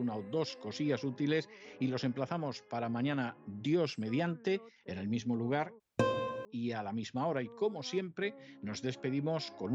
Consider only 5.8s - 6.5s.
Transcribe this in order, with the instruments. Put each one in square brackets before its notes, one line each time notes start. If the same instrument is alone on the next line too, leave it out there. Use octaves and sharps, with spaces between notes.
[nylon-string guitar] C5